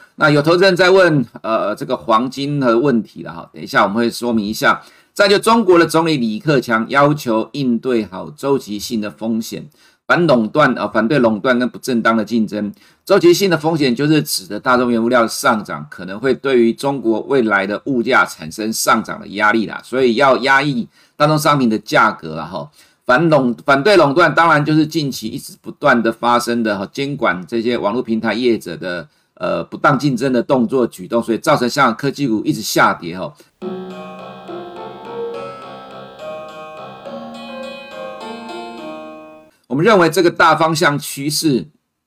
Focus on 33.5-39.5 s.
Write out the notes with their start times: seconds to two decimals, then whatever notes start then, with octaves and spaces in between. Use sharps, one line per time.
33.62 C2 F#3
33.90 D#3
34.19 C2
34.48 C2 F4
34.76 C2 A4
35.05 C2 A#4
35.34 C3 C#5
35.62 C2
35.91 C2
36.19 D#3 D#5
36.49 D#3
36.77 C2
37.05 D#2 C#5
37.34 C#4
37.48 C5
37.63 C#4
37.91 D#3 C5
38.20 A#3 A4
38.49 A#3 F4
38.77 D#3 D#4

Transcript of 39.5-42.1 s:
我们认为这个大方向趋势